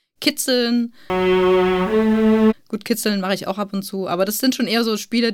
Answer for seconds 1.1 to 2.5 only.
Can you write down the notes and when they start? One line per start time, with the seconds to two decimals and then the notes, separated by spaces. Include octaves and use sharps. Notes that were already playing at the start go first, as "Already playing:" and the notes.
Already playing: F#3
1.89 A3